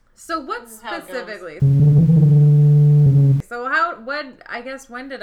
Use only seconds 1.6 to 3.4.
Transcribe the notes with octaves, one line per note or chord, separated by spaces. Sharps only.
C#3
D3
E3
D3
C#3